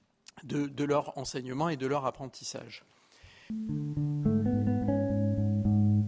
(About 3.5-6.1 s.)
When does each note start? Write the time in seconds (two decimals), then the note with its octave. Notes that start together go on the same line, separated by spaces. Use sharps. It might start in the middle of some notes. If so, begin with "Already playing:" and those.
Already playing: A3
3.69 D3
3.97 D3
4.25 G#2 A3
4.46 B3
4.53 G#2
4.67 B3
4.81 G#2
4.88 C#4
5.10 G#2
5.37 G#2
5.65 G#2